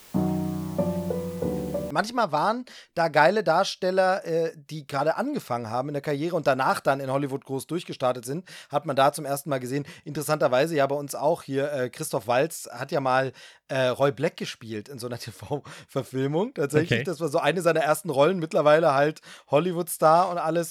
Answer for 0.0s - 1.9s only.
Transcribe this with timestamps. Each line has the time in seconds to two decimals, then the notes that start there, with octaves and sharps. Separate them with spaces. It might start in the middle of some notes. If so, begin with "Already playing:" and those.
0.14 F#2 D#3 F#3
0.78 F#2 F3 D5
1.10 B4
1.42 D#2 D3 F#3 B4
1.74 D5